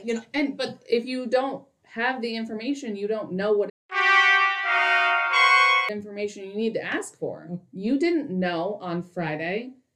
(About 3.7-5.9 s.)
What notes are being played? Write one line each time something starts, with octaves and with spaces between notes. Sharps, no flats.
F#4 G4
D#4 F#4 F5
B4 C5 F#5 C6 C#6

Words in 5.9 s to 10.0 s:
information you need to ask for. Mm. You didn't know on Friday